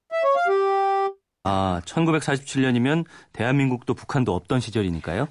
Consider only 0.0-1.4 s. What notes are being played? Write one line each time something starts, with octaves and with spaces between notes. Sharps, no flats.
E5
C#5
F5
G4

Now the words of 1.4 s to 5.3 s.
아, 1947년이면 대한민국도 북한도 없던 시절이니까요.